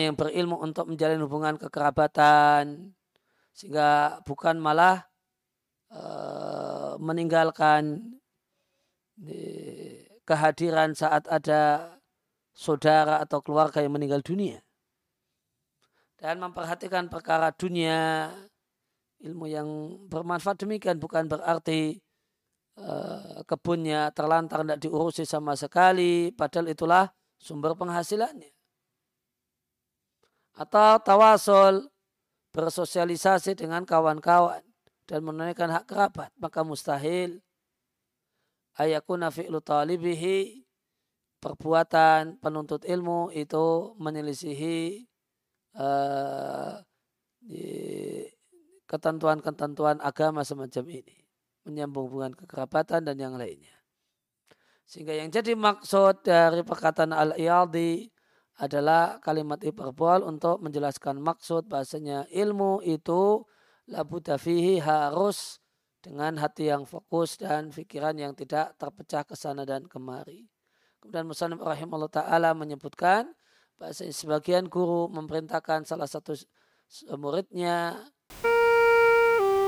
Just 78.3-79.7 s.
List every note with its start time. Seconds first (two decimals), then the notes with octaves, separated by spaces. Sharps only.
78.44 A#4
79.39 G4